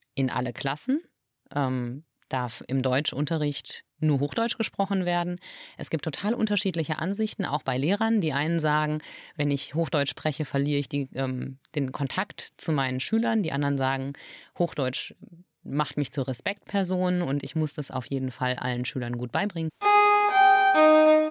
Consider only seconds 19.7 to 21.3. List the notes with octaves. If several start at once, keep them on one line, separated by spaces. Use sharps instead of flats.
G#4
G5
D#4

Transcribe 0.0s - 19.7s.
in alle Klassen? Ähm, darf im Deutschunterricht nur Hochdeutsch gesprochen werden. Es gibt total unterschiedliche Ansichten, auch bei Lehrern. Die einen sagen, wenn ich Hochdeutsch spreche, verliere ich die, ähm, den Kontakt zu meinen Schülern. Die anderen sagen, Hochdeutsch macht mich zur Respektperson und ich muss das auf jeden Fall allen Schülern gut beibringen